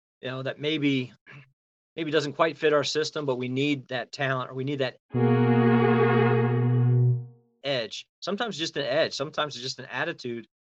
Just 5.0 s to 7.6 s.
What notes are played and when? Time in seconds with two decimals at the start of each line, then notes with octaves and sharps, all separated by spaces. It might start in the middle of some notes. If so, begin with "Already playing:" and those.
5.14 B2 A#3 F#4 G#4